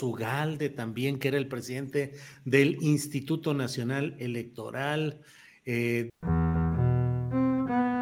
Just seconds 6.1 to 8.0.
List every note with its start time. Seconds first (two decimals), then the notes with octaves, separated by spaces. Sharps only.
6.23 E2
6.72 B2
7.32 C4
7.69 B3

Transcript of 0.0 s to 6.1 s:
Ugalde también, que era el presidente del Instituto Nacional Electoral, eh,